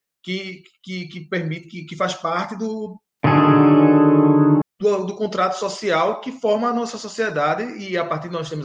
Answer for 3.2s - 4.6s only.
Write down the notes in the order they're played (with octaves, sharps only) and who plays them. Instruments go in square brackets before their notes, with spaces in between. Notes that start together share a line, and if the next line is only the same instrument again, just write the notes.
[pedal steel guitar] D3 D#3 F#3 G#4 A4